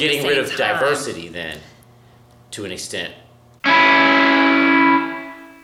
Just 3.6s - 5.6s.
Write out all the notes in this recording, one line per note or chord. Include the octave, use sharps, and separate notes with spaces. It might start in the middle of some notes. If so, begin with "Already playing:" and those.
C#4 E4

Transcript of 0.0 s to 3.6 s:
you're getting rid of time- diversity then, to an extent.